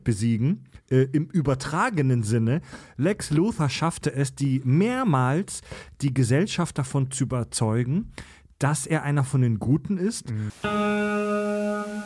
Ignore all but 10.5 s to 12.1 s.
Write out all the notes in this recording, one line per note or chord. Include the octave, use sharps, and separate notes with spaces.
G#3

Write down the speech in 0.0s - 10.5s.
besiegen. Äh, Im übertragenen Sinne. Lex Luthor schaffte es, die mehrmals die Gesellschaft davon zu überzeugen, dass er einer von den Guten ist